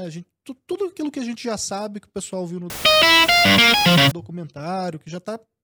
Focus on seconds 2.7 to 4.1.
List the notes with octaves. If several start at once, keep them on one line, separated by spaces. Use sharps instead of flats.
D#5
E4
F5
G2
A#3
G#5
F3
C#3